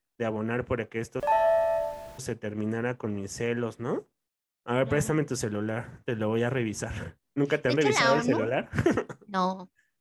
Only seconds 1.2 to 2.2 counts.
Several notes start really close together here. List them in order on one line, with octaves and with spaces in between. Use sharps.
D5 A5 E5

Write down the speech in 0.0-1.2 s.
de abonar para que esto